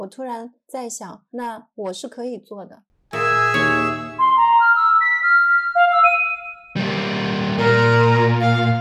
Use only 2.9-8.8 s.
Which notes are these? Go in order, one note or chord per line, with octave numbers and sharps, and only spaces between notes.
A#2 G#4 E5 G#5 E6
D#2 C#5
C6
A#5
F6
E6
B6
F6
F5
E6
D#7
G3 A#3
A#2 A#4
F5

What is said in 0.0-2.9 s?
我突然在想，那我是可以做的。